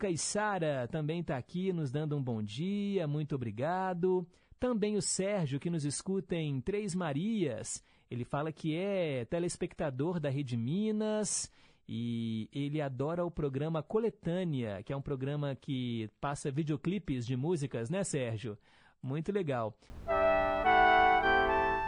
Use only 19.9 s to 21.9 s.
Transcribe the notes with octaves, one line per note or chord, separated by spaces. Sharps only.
G3 D4 G4 E5
A3 E4 G4 F#5
A3 C4 E4 G4 G5
A5